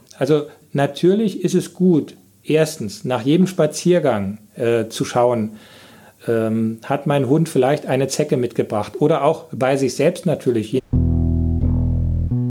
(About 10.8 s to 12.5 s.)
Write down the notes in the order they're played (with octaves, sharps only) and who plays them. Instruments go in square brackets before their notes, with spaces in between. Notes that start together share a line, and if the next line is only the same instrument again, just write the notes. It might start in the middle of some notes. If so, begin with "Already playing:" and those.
[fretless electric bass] E1 E2 B2
E1 E2 B2
B2